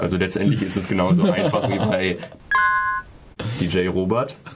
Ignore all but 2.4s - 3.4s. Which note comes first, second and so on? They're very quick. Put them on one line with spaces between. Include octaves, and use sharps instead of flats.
G#6 C6 F#6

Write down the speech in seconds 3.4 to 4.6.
DJ Robert.